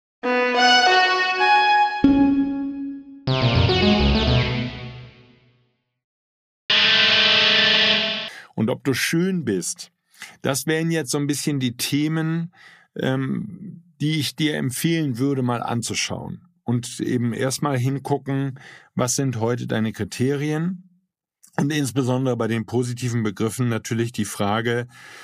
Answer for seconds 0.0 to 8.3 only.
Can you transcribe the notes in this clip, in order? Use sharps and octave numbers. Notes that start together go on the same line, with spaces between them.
B3
F#5
F#4
G#5
C#4
C3
A#2
F2
F#4
G#3
C#2
A3
B2
G#3 A3